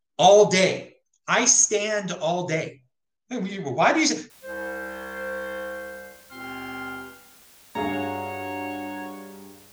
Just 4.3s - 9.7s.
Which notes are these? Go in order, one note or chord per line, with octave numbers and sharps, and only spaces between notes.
C2 C5
C#2 A#2 C4 G4 C6 F6
G2 F#4 G#4 C#5 F5 A#5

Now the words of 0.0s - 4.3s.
all day. I stand all day. Why do you say?